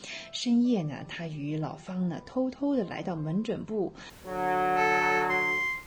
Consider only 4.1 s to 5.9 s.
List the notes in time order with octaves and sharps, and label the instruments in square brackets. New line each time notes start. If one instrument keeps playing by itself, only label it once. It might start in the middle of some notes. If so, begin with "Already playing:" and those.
[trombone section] D3 F#3
[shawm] A4
C6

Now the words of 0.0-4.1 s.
深夜呢，他与老方呢偷偷的来到门诊部